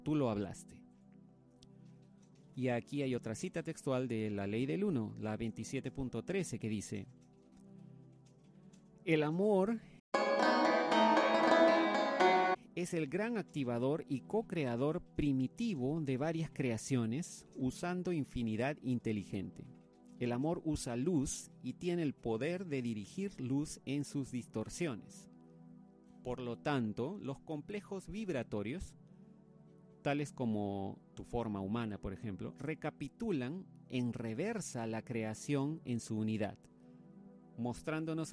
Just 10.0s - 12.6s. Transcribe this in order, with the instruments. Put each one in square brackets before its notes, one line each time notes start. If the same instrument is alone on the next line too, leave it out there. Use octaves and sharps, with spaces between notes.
[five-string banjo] G#3 C#5
B3 D#4
E3
A3 D#4
E3 C#5
E4
B3 D#4
E4
G#3
C#4
F#3 F#4